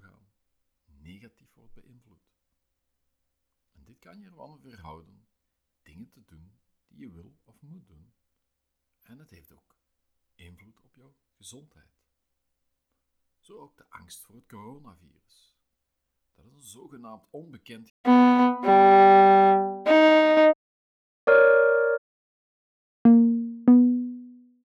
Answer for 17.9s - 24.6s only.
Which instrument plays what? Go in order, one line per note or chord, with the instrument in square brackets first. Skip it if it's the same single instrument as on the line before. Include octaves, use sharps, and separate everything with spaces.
[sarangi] B3
G3
D#4
[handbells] A#4 C#5 D5
[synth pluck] A#3
B3